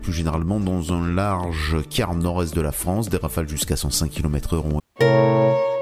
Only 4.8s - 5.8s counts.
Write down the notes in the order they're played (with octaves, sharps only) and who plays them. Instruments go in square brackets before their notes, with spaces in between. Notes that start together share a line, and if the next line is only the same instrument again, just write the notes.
[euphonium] A2 [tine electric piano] C3 [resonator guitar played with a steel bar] A#4 [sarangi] C#5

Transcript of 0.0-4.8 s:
plus généralement dans un large quart nord-est de la France. Des rafales jusqu'à 105 km heure ont